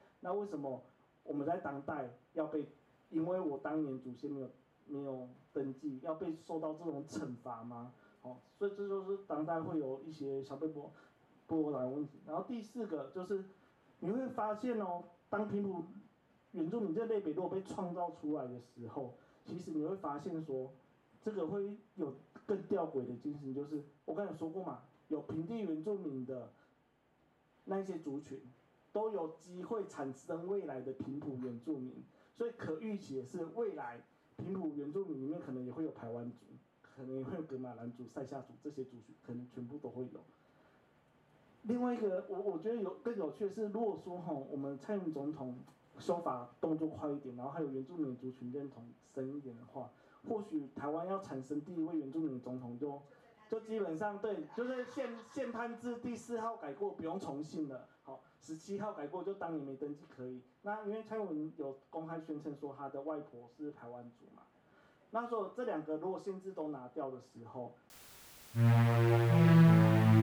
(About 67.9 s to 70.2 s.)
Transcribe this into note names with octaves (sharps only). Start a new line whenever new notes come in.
A#2
E3
A2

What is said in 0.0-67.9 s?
那为什么我们在当代要被，因为我当年祖先没有没有登记，要被受到这种惩罚吗？哦，所以这就是当代会有一些相对剥剥夺感的问题。然后第四个就是你会发现哦，当平埔原住民这类别如果被创造出来的时候。其实你会发现说，这个会有更吊诡的精神，就是我刚才说过嘛，有平地原住民的那些族群，都有机会产生未来的平埔原住民，所以可预期的是，未来平埔原住民里面可能也会有排湾族，可能也会有噶玛兰族、赛夏族这些族群，可能全部都会有。另外一个，我我觉得有更有趣的是，如果说哈，我们蔡英文总统。修法动作快一点，然后还有原住民族群认同深一点的话，或许台湾要产生第一位原住民总统就，就基本上对，就是宪宪判制第四号改过不用重新了，好，十七号改过就当你没登记可以。那因为蔡英文有公开宣称说他的外婆是台湾族嘛，那说这两个如果限制都拿掉的时候，